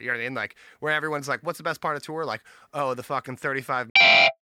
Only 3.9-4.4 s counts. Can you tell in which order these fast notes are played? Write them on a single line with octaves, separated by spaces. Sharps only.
G5 F5 E5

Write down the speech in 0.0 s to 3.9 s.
You know what I mean? Like where everyone's like, "What's the best part of tour?" Like, "Oh, the fucking thirty-five